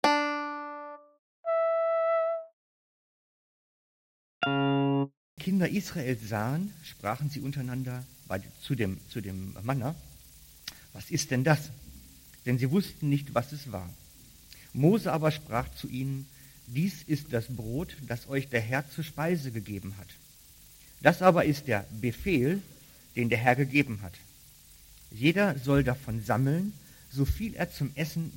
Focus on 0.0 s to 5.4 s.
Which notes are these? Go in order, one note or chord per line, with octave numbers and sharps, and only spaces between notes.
D4
E5
C#3 F5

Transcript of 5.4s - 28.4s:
Kinder Israels sahen, sprachen sie untereinander zu, dem, zu dem Manna, was ist denn das? Denn sie wussten nicht, was es war. Mose aber sprach zu ihnen, dies ist das Brot, das euch der Herr zur Speise gegeben hat. Das aber ist der Befehl, den der Herr gegeben hat. Jeder soll davon sammeln, so viel er zum Essen